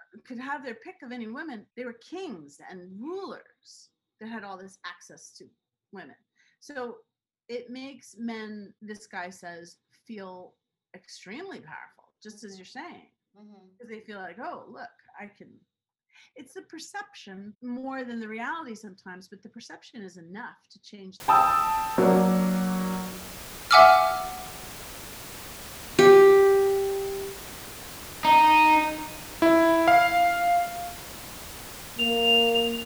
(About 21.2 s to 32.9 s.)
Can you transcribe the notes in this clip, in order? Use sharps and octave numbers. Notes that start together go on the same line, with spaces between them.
G5 A5 D#6 E6
F#3 A#3 D4
E5 F#5 G#5 D6 E6 F6
G4
D#4
E4
F5
A#3 F7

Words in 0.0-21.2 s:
could have their pick of any women they were kings and rulers that had all this access to women. So it makes men this guy says feel extremely powerful just as you're saying. Mm-hmm. Because they feel like oh look i can it's the perception more than the reality sometimes but the perception is enough to change